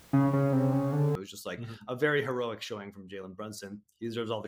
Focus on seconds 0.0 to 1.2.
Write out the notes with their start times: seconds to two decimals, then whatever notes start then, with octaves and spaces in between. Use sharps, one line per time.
0.13 C#3
0.33 C#3
0.53 C3
0.73 C#3
0.93 D3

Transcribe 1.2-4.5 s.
was just like mm-hmm. a very heroic showing from Jalen Brunson. He deserves all the